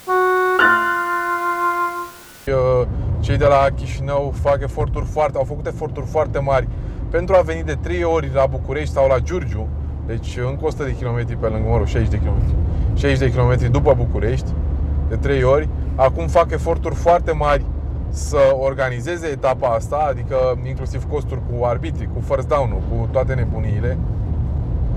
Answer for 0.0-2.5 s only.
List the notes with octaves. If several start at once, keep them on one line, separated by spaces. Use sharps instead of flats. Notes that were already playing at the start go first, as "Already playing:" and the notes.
F#4
F4 F6 F#6 A6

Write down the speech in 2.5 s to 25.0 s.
Uh, Cei de la Chișinău fac eforturi foarte, au făcut eforturi foarte mari pentru a veni de 3 ori la București sau la Giurgiu, deci încă 100 de kilometri pe lângă, mă rog, 60 de kilometri. 60 de kilometri după București, de 3 ori. Acum fac eforturi foarte mari să organizeze etapa asta, adică inclusiv costuri cu arbitri, cu first down cu toate nebuniile.